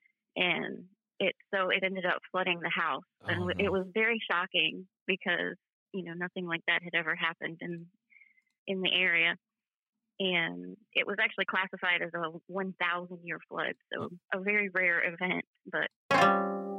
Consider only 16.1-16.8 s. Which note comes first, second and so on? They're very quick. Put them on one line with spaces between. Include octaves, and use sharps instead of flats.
C#4 C4 F4 G3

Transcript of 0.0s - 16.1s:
And it, so it ended up flooding the house. Oh, and no. it was very shocking because, you know, nothing like that had ever happened in, in the area and it was actually classified as a 1,000 year flood. So oh. a very rare event, but